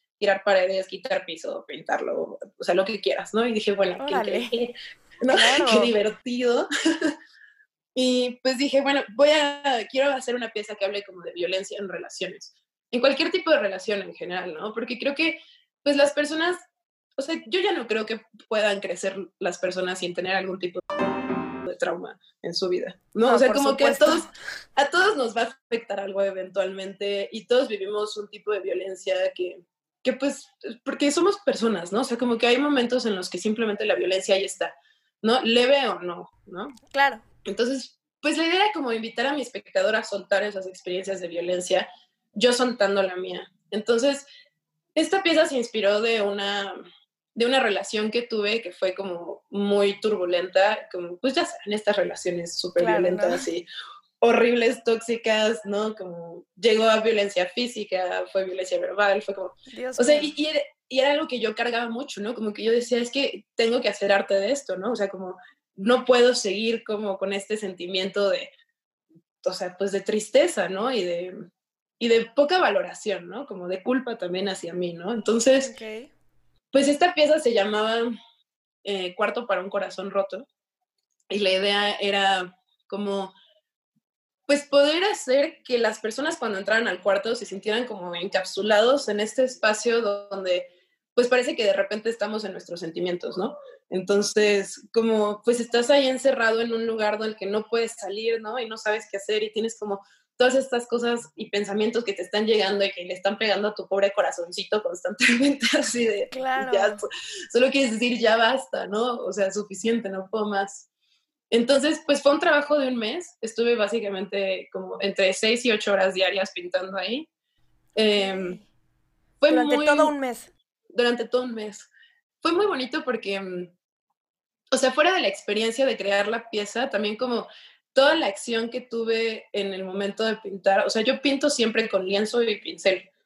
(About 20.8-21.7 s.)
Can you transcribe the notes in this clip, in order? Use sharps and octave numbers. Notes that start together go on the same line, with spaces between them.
D5
F2 C3 G3 C5
F2 C3 G3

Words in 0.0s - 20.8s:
tirar paredes, quitar piso, pintarlo, o sea, lo que quieras, ¿no? Y dije, bueno, qué, qué divertido. y pues dije, bueno, voy a, quiero hacer una pieza que hable como de violencia en relaciones, en cualquier tipo de relación en general, ¿no? Porque creo que pues las personas, o sea, yo ya no creo que puedan crecer las personas sin tener algún tipo